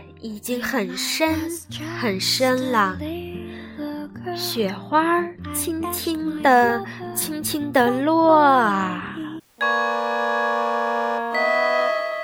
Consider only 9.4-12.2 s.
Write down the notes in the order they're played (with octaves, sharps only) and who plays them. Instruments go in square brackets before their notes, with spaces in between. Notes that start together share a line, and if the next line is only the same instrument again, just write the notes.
[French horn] A#3 [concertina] B4 D5 G#5 [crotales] C#6 G#6
[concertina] B3 B4 [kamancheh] D#5 E5 [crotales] B6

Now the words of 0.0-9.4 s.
已经很深很深了。雪花轻轻地、轻轻地落啊